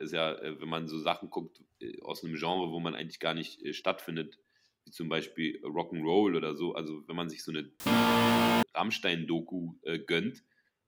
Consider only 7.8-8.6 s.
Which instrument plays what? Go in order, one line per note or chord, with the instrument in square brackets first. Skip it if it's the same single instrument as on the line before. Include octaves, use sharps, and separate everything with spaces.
[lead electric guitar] A#3 D4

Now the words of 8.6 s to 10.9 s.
Rammstein-Doku äh, gönnt,